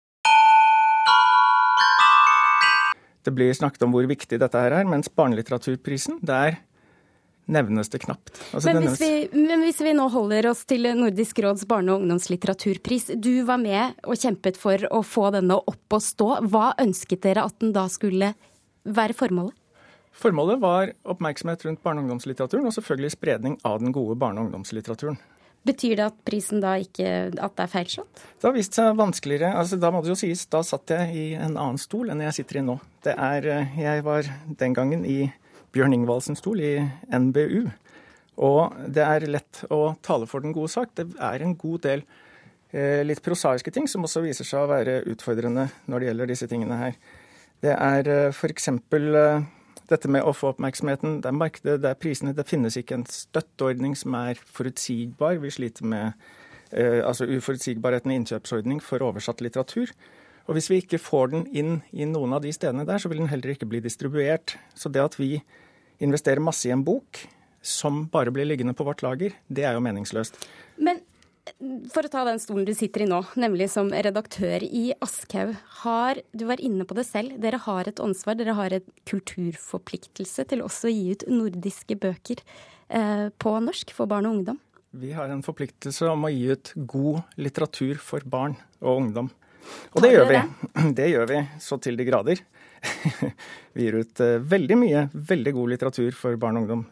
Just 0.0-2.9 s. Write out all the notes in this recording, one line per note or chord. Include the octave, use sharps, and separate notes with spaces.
A5 A#5 F#6 D7 D#7 G7
A#5 B5 C#6 F6 F#6 F#7
C6 C#6 F#6 G6 A6
D6 D#6 B6 E7 F#7
C#7
G6 B6 D#7 F7 F#7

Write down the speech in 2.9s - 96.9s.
Det blir snakket om hvor viktig dette her er, mens barnelitteraturprisen, der nevnes det knapt. Altså, men, hvis vi, men, hvis vi, nå holder oss til Nordisk råds barne- og ungdomslitteraturpris. Du var med og kjempet for å få denne opp og stå. Hva ønsket dere at den da skulle være formålet? Formålet var oppmerksomhet rundt barne- og ungdomslitteraturen, og selvfølgelig spredning av den gode barne- og ungdomslitteraturen. Betyr det at prisen da ikke at det er feilslått? Det har vist seg vanskeligere. Altså, da må det jo sies, da satt jeg i en annen stol enn jeg sitter i nå. Det er, eh, Jeg var den gangen i Bjørn Ingvaldsen stol i NBU. Og det er lett å tale for den gode sak. Det er en god del eh, litt prosaiske ting som også viser seg å være utfordrende når det gjelder disse tingene her. Det er eh, f.eks. Eh, dette med å få oppmerksomheten. Det er markedet, det er prisene. Det finnes ikke en støtteordning som er forutsigbar. Vi sliter med eh, altså uforutsigbarheten i innkjøpsordning for oversatt litteratur. Og hvis vi ikke får den inn i noen av de stedene der, så vil den heller ikke bli distribuert. Så det at vi investerer masse i en bok som bare blir liggende på vårt lager, det er jo meningsløst. Men for å ta den stolen du sitter i nå, nemlig som redaktør i Aschehoug. Du var inne på det selv. Dere har et ansvar, dere har en kulturforpliktelse til også å gi ut nordiske bøker eh, på norsk for barn og ungdom? Vi har en forpliktelse om å gi ut god litteratur for barn og ungdom. Og det gjør vi. Det gjør vi så til de grader. Vi gir ut eh, veldig mye veldig god litteratur for barn og ungdom.